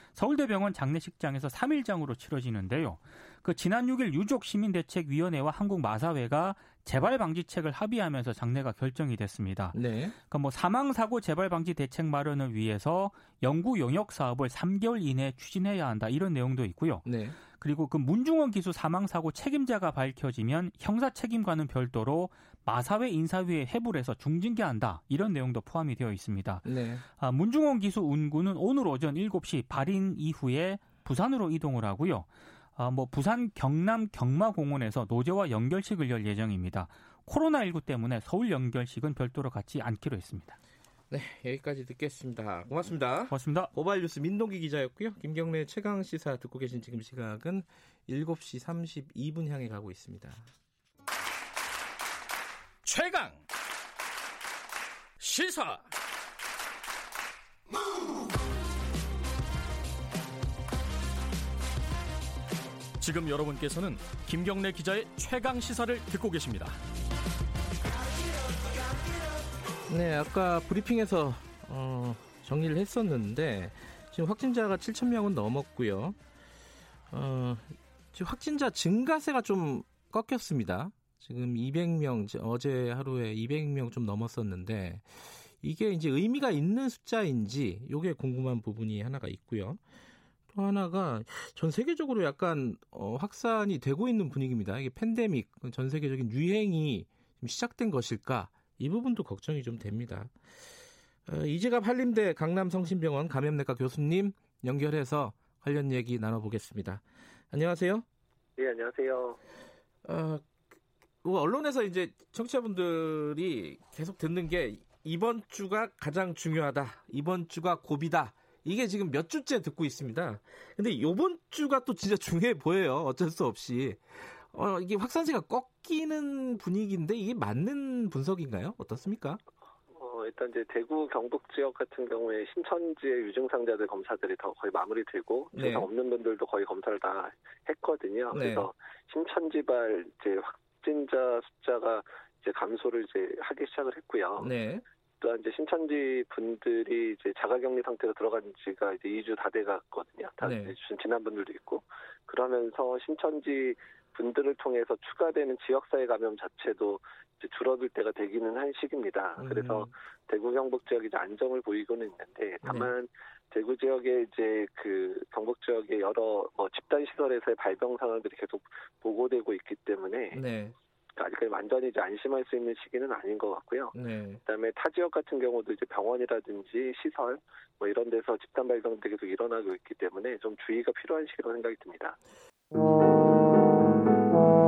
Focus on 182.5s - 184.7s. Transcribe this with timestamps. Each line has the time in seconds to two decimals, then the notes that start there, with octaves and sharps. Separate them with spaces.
182.74 A2 D#3
183.00 G#3 B3 F#4 A4
183.27 A2
183.52 G#3 B3 F#4 A4
183.80 A2
184.05 G#3 B3 F#4 A4
184.32 A2 E3